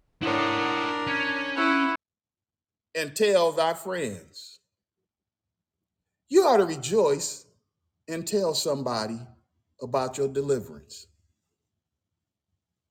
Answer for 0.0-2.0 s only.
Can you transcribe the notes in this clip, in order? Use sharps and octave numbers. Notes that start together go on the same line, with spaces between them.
D4 E4 A#4 C#5 F#5 C6 D#6
C#4 G#6
E4 F#5 B5 C#6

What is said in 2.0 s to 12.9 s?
and tell thy friends. You ought to rejoice and tell somebody about your deliverance.